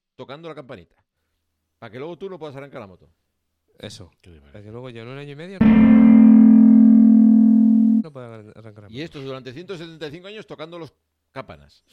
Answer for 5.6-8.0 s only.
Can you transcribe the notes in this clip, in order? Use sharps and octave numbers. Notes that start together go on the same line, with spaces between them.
A3 A#3 C4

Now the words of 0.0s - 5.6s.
tocando la campanita. Para que luego tú no puedas arrancar la moto. Eso. Para que luego yo en un año y medio